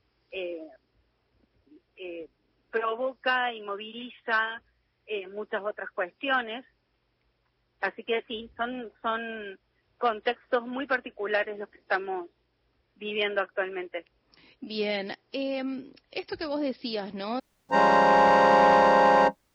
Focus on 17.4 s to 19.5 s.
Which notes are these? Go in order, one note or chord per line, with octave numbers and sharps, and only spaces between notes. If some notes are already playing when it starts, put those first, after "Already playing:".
F3 G3 G#3 C#4 C5 A#5